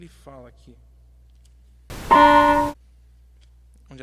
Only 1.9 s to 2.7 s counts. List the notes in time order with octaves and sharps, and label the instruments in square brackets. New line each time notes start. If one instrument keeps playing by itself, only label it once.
[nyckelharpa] D4 [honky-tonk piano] A#5 C6